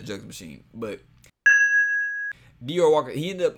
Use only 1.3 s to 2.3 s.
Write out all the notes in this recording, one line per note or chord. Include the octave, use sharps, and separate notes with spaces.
G#6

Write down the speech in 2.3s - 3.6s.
Dior Walker, he ended